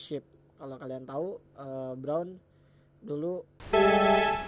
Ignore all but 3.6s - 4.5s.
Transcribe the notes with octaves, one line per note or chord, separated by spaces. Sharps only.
G3 G#3 G4 A4 E5 G#5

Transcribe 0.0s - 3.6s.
sheep. Kalau kalian tahu uh, Brown dulu